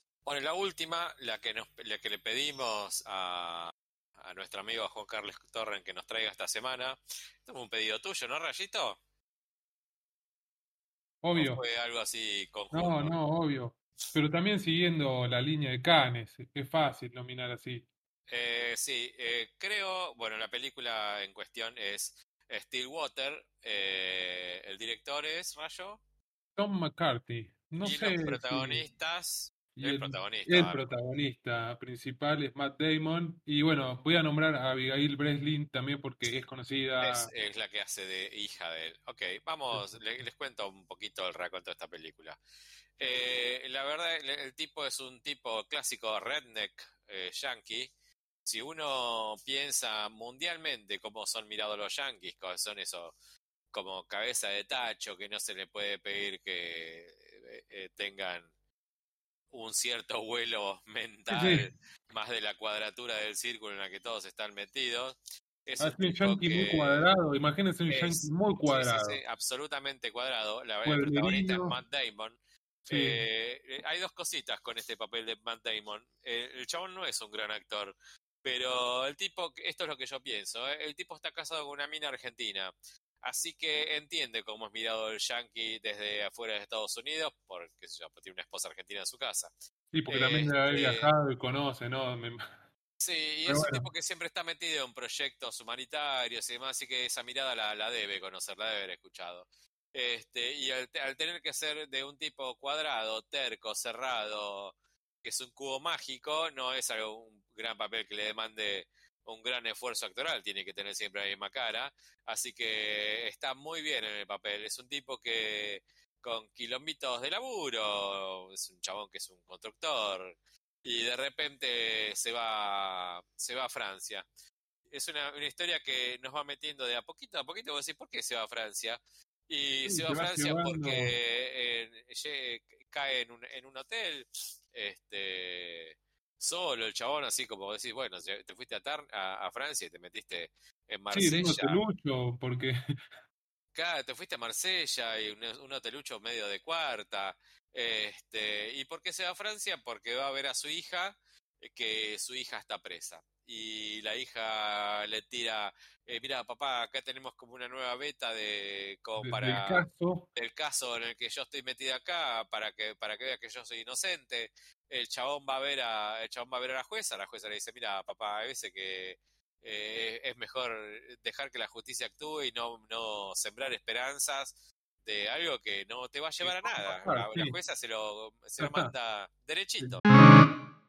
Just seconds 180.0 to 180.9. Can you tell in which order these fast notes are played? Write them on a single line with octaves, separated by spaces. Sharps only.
G#3 C3 C#4 D#3 D4